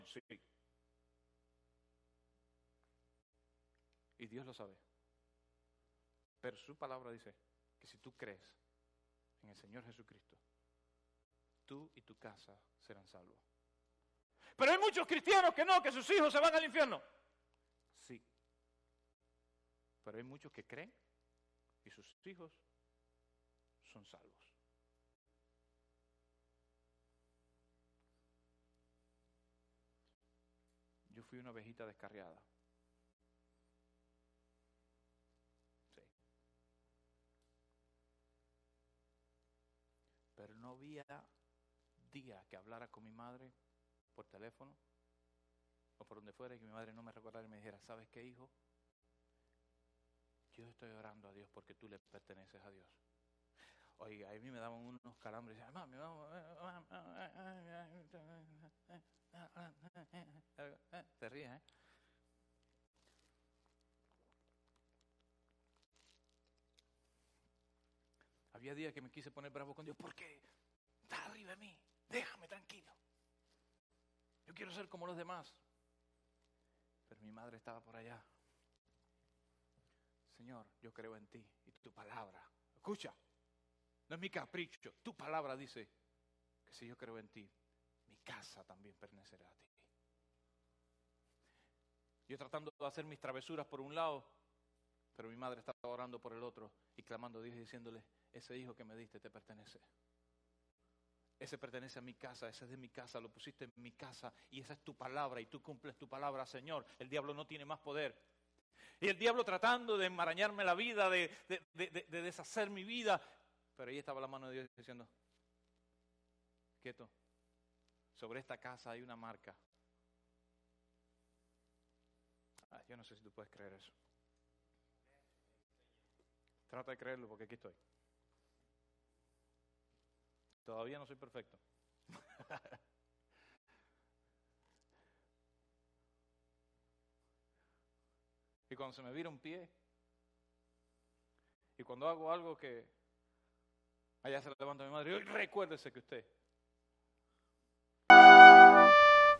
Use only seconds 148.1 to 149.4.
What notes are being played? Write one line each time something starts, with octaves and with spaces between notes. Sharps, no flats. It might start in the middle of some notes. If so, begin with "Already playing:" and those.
Already playing: G3 B3 E4 G4 F#5
D5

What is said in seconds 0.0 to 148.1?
Sí. Y Dios lo sabe. Pero su palabra dice que si tú crees en el Señor Jesucristo, tú y tu casa serán salvos. Pero hay muchos cristianos que no, que sus hijos se van al infierno. Sí. Pero hay muchos que creen y sus hijos son salvos. Yo fui una ovejita descarriada. Pero no había día que hablara con mi madre por teléfono o por donde fuera y que mi madre no me recordara y me dijera, ¿sabes qué, hijo? Yo estoy orando a Dios porque tú le perteneces a Dios. Oiga, a mí me daban unos calambres. Mami, Te ríes, ¿eh? Había días que me quise poner bravo con Dios. ¿Por qué? Está arriba de mí. Déjame tranquilo. Yo quiero ser como los demás. Pero mi madre estaba por allá. Señor, yo creo en ti y tu palabra. Escucha, no es mi capricho. Tu palabra dice que si yo creo en ti, mi casa también pertenecerá a ti. Yo tratando de hacer mis travesuras por un lado, pero mi madre estaba orando por el otro y clamando a Dios y diciéndole, ese hijo que me diste te pertenece. Ese pertenece a mi casa, ese es de mi casa, lo pusiste en mi casa y esa es tu palabra y tú cumples tu palabra, Señor. El diablo no tiene más poder. Y el diablo tratando de enmarañarme la vida, de, de deshacer mi vida. Pero ahí estaba la mano de Dios diciendo, quieto, sobre esta casa hay una marca. Ah, yo no sé si tú puedes creer eso. Trata de creerlo porque aquí estoy. Todavía no soy perfecto. y cuando se me vira un pie, y cuando hago algo que allá se levanta mi madre, y recuérdese que usted,